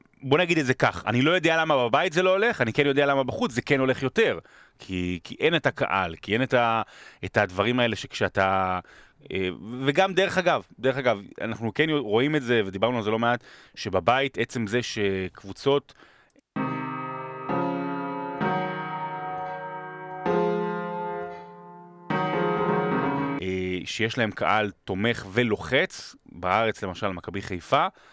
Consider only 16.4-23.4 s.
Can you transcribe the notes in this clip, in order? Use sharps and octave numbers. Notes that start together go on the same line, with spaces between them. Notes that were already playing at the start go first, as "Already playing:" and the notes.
C3 D#3
C#3 F3
D#3 F#3
F3 G#3
D#3 F#3
F3 G#3
F3 G#3
D#3 F#3
C3 D#3
C#3
D#3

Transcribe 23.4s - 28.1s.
שיש להם קהל תומך ולוחץ, בארץ למשל מכבי חיפה,